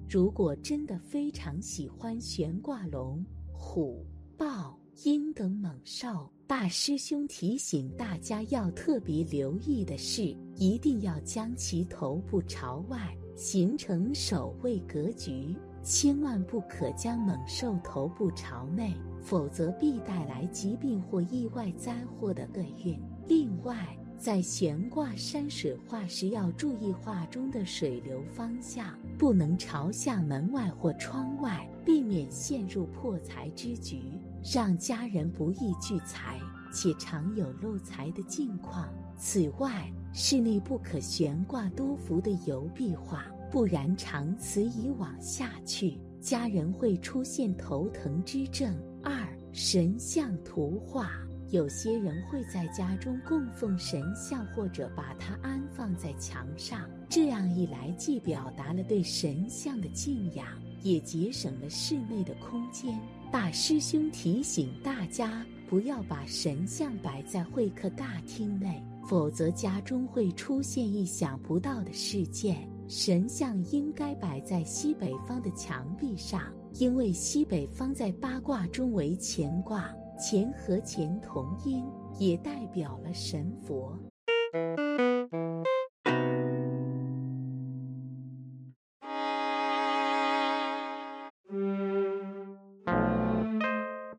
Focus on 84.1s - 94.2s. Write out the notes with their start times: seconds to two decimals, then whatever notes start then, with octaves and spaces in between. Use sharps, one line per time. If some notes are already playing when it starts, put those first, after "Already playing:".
84.28 A#4
84.54 E3
84.77 D4
84.98 B3
85.32 E3
85.65 C5
86.06 C3 B3 D#4 F#4 B4
89.05 C#4 D#4 G#4
91.51 G3
92.87 B1 F3 A3
93.61 C5 D#5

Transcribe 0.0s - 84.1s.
如果真的非常喜欢悬挂龙、虎、豹、鹰等猛兽。大师兄提醒大家要特别留意的是，一定要将其头部朝外，形成守卫格局，千万不可将猛兽头部朝内，否则必带来疾病或意外灾祸的厄运。另外，在悬挂山水画时，要注意画中的水流方向不能朝向门外或窗外，避免陷入破财之局。让家人不易聚财，且常有漏财的境况。此外，室内不可悬挂多幅的油壁画，不然长此以往下去，家人会出现头疼之症。二、神像图画，有些人会在家中供奉神像，或者把它安放在墙上。这样一来，既表达了对神像的敬仰，也节省了室内的空间。大师兄提醒大家，不要把神像摆在会客大厅内，否则家中会出现意想不到的事件。神像应该摆在西北方的墙壁上，因为西北方在八卦中为乾卦，乾和乾同音，也代表了神佛。